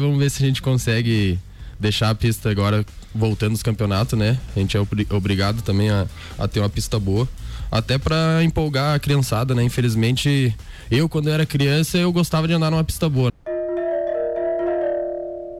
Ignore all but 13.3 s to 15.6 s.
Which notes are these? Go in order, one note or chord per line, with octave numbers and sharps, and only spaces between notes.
F4 D#5
F4
E5
D5
D#5
A#4
F4 E5
F4
D#5 F5
D5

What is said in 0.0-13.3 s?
vamos ver se a gente consegue deixar a pista agora voltando os campeonatos, né? A gente é obrigado também a, a ter uma pista boa. Até para empolgar a criançada, né? Infelizmente, eu quando eu era criança, eu gostava de andar numa pista boa,